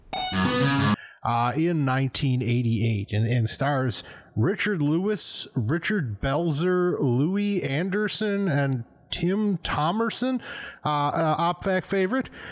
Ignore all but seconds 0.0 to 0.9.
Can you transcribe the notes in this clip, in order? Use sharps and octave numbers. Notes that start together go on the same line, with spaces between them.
F#5
F#2
B3
C#3
G#2